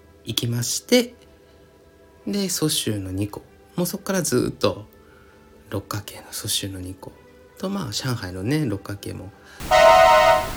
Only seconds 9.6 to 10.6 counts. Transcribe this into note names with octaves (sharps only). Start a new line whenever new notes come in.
D#5 E5 F#5 A#5 C6